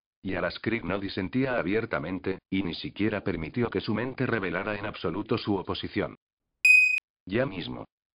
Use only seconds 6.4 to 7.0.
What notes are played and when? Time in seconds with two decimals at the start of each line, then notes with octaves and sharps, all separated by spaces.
6.65 D#7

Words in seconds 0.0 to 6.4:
Y Alaskrik no disentía abiertamente, y ni siquiera permitió que su mente revelara en absoluto su oposición.